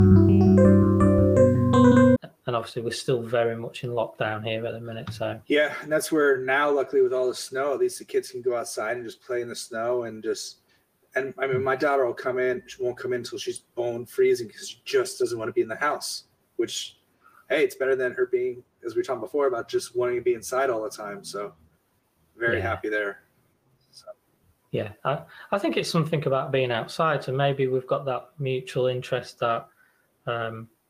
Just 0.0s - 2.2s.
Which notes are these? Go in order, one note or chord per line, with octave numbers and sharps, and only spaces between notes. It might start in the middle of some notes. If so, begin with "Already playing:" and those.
Already playing: G2 F#4
G2 E4
G3
F#4
G2
C5
G2 D5
G2
G2 D5
G2
B2 C5
B2
B3 C5
B4
B3
C5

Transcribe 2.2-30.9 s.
and obviously we're still very much in lockdown here at the minute. So Yeah, and that's where now, luckily, with all the snow, at least the kids can go outside and just play in the snow and just. And I mean, my daughter will come in. She won't come in until she's bone freezing because she just doesn't want to be in the house. Which, hey, it's better than her being, as we talked before, about just wanting to be inside all the time. So, very Yeah. happy there. So, yeah, I, I think it's something about being outside. So maybe we've got that mutual interest that um,